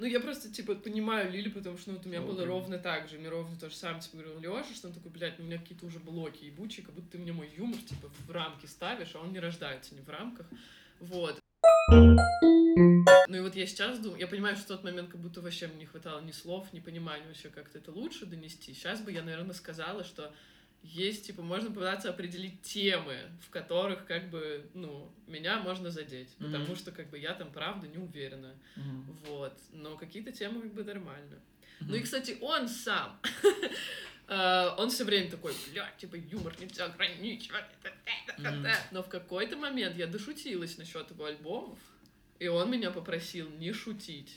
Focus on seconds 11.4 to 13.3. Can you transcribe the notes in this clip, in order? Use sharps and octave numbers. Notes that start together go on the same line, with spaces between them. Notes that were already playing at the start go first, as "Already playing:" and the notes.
E5 D#6
E2 A#3
F5
E4
F3
C#5 F#5 B5 F6 A6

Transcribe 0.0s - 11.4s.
Ну, я просто, типа, понимаю Лили, потому что ну, вот у меня Ну, было блин. ровно так же. Мне ровно то же самое, типа, говорил Леша, что он такой, блядь, ну, у меня какие-то уже блоки ебучие, как будто ты мне мой юмор, типа, в рамки ставишь, а он не рождается не в рамках. Вот.